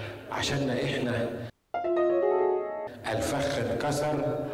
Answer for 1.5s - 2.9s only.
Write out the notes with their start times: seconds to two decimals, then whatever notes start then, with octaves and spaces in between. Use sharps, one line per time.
1.74 F5
1.84 F4 E5
1.96 D#5
2.10 C#5
2.22 F#4 G#4
2.31 A4
2.39 G#4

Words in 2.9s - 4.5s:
الفخ انكسر